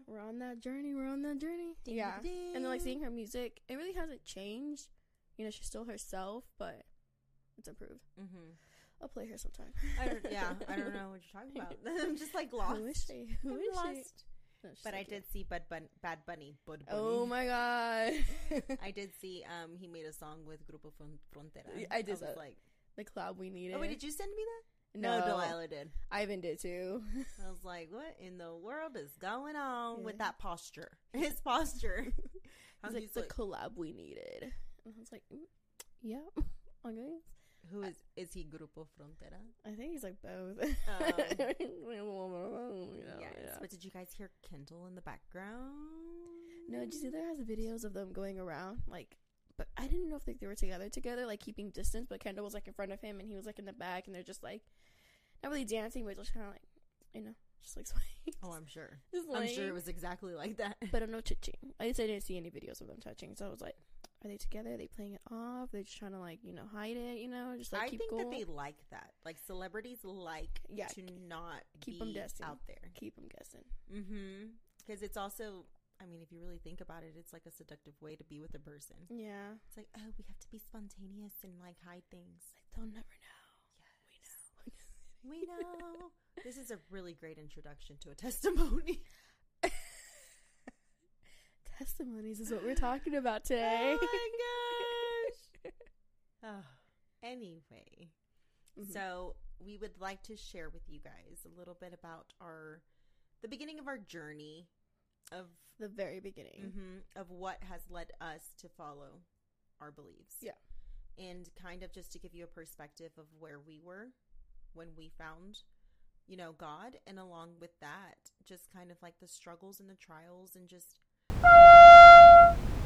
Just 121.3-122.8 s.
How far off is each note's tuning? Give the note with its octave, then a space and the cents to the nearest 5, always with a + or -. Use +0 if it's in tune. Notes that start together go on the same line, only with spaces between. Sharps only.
F5 -25